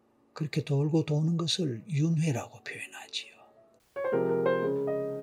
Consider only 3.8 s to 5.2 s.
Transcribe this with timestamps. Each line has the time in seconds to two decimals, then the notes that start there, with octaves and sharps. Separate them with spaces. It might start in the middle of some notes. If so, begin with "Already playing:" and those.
3.96 C#5
4.04 C5
4.12 C3 F3 G#3 A#4
4.29 A#4
4.46 C5
4.62 C#3 G#3
4.87 D#5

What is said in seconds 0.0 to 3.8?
그렇게 돌고 도는 것을 윤회라고 표현하지요.